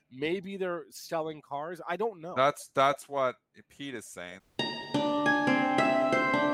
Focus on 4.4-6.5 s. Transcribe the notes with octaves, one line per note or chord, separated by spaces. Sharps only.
A#5
D4
G#5
C4
E5
C5
D4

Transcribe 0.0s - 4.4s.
Maybe they're selling cars. I don't know. That's that's what Pete is saying.